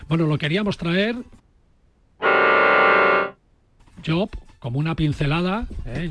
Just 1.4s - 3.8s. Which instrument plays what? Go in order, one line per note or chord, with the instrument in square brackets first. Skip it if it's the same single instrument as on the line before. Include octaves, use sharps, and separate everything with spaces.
[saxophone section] F#2 C3 D#3 F#3 G3 A3